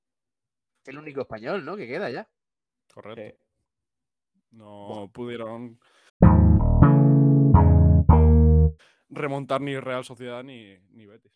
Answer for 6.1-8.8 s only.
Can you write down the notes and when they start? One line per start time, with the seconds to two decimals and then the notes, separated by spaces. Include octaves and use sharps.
6.22 D#2 G#2 F3
6.59 D#1
6.82 C#3 E3 G#3 A3
7.54 E2 G#2 C#3 G#3
8.09 D#2 A#3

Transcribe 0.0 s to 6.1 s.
El único español, ¿no? Que queda ya. Correcto. No pudieron